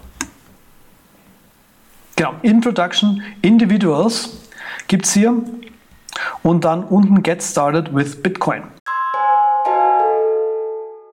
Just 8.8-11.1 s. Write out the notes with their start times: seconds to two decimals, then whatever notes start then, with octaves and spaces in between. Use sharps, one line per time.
8.86 C6 E6 G#6
9.14 C5 G#5
9.65 F#4 B4 D#5 F5 G#5 A5
10.00 A4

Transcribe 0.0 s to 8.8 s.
Genau, Introduction, Individuals gibt es hier und dann unten Get Started with Bitcoin.